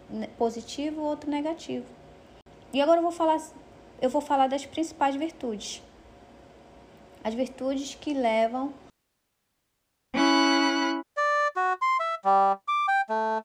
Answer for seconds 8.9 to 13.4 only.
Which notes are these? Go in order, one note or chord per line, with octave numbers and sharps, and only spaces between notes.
C#4 E4 B5 F#6
D5
F#4
C6
E5
G3
D6
G5
A3